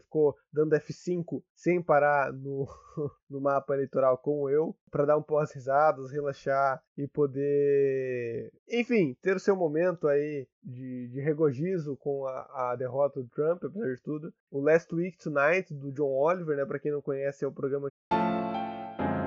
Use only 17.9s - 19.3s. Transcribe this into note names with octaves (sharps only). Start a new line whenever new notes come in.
A2 F3 A3 C#4 A5
G5
F#2 D3 F3 G#3 C4